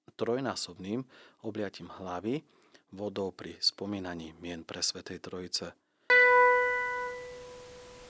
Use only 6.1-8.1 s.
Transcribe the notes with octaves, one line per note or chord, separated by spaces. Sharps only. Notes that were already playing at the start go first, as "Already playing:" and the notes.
Already playing: B4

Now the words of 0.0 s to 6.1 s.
trojnásobným obliatím hlavy vodou pri spomínaní mien pre Svetej Trojice.